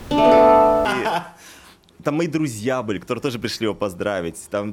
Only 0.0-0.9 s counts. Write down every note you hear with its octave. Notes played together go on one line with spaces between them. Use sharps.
D4
A3
B3
A4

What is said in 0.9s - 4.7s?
И там мои друзья были, которые тоже пришли его поздравить. Там,